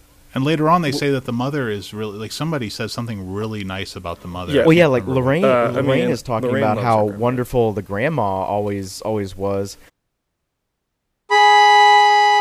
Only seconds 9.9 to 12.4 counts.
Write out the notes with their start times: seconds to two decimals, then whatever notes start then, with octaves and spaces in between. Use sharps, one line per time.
11.31 G#4 B5